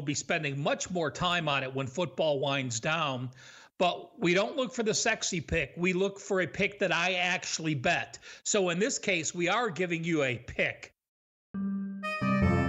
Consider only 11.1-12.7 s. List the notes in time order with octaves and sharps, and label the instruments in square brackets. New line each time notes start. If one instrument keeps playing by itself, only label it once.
[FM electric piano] G3
[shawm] D#5
[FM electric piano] C3 G3 [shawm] D5
[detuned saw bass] F2 [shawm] A4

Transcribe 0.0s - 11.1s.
be spending much more time on it when football winds down. But we don't look for the sexy pick. We look for a pick that I actually bet. So in this case, we are giving you a pick